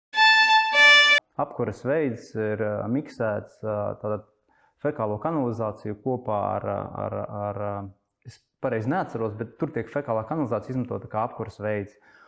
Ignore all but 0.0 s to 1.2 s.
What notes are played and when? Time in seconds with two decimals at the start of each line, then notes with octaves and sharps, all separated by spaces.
0.15 A5
0.74 D5